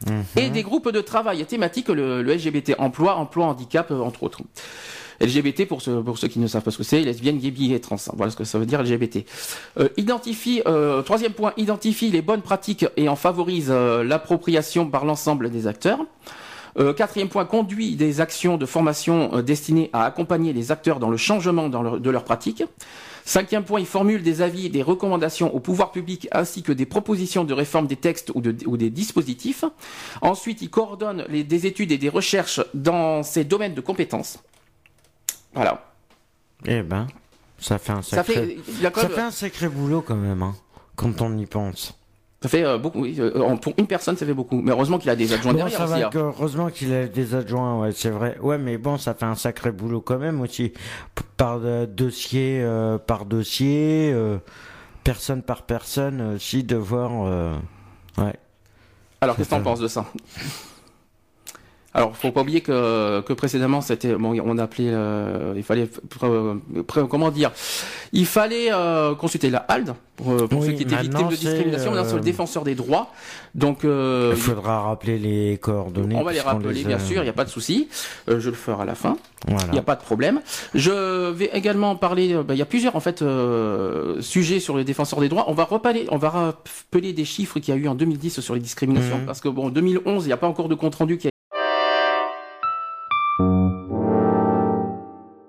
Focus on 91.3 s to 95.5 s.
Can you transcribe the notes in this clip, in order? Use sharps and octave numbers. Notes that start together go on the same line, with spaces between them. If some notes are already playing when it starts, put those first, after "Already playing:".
D#4 F#4 G4 C5 D5 E5
E6
D6
F#2
F#2 A2 D#4 G4 A4 A#4